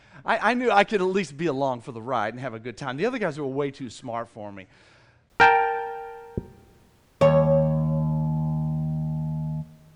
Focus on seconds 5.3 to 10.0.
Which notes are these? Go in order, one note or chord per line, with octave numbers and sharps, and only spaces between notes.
A#4 G5 A5
D#2 C#5